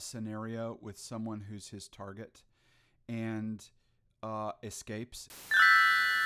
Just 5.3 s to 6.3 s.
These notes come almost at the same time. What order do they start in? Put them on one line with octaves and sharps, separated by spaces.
A6 G6 F#6 E6 B6